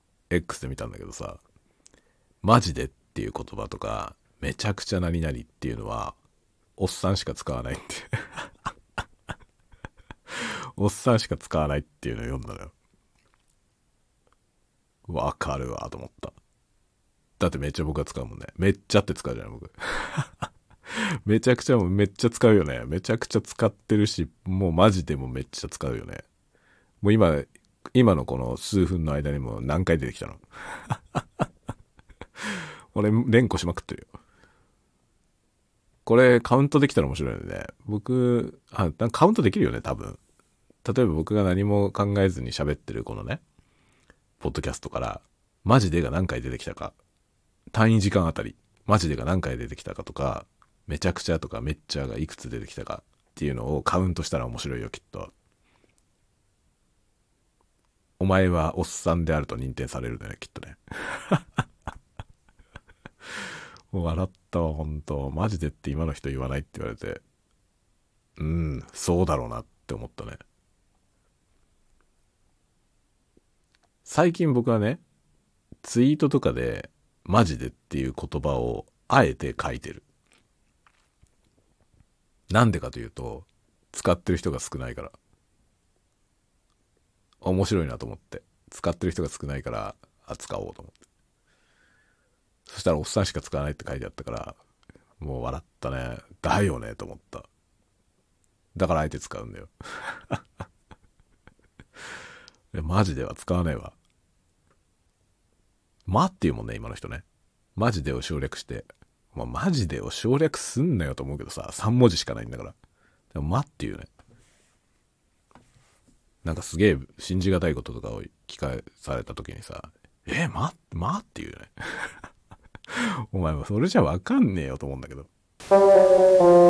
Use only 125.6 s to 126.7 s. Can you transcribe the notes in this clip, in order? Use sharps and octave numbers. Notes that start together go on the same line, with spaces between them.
G3
F#3
F#3
F3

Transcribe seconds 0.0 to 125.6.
X で見たんだけどさ、マジでっていう言葉とか、めちゃくちゃ何々っていうのは、おっさんしか使わないっておっさんしか使わないっていうのを読んだのよ。わかるわ、と思った。だってめっちゃ僕は使うもんね。めっちゃって使うじゃん、僕。めちゃくちゃ、めっちゃ使うよね。めちゃくちゃ使ってるし、もうマジでもめっちゃ使うよね。もう今、今のこの数分の間にも何回出てきたの。俺、連呼しまくってるよ。これ、カウントできたら面白いよね。僕、あ、カウントできるよね、多分。例えば僕が何も考えずに喋ってるこのね、ポッドキャストから、マジでが何回出てきたか単位時間あたり、マジでが何回出てきたかとか、めちゃくちゃとかめっちゃがいくつ出てきたかっていうのをカウントしたら面白いよ、きっと。お前はおっさんであると認定されるんだね、きっとね。もう笑ったわ、本当マジでって今の人言わないって言われて。うん、そうだろうなって思ったね。最近僕はね、ツイートとかで、マジでっていう言葉をあえて書いてる。なんでかというと、使ってる人が少ないから。面白いなと思って。使ってる人が少ないから、あ、使おうと思って。そしたらおっさんしか使わないって書いてあったから、もう笑ったね。だよねと思った。だからあえて使うんだよ。マジでは使わないわ。まっていうもんね、今の人ね。マジでを省略して。まあ、マジでを省略すんなよと思うけどさ、3文字しかないんだから。でも、まっていうね。なんかすげえ信じがたいこととかを聞かされた時にさ、え、ま、まっていうね。お前もそれじゃわかんねえよと思うんだけど。